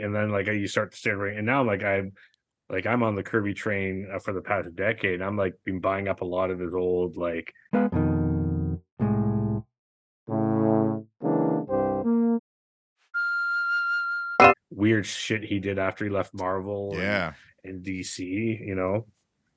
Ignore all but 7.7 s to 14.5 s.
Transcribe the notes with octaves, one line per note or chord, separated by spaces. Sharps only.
G#3 B3 B4 F5
F2 B2 D#3
C2 A2 G#3
A2 C#3
C#3 E3 F#3 G#3 A#3 D4
C2 G2 G4 C5
A#3
F6
B3 F4 G4 D5 E6 C7 D#7 E7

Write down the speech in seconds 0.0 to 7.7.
And then like you start to stand right, and now I'm like I'm like I'm on the Kirby train uh, for the past decade. And I'm like been buying up a lot of his old like